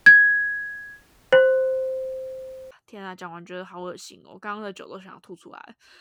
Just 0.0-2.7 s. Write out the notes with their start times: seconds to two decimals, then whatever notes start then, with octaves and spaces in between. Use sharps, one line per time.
0.06 G#6
1.32 C5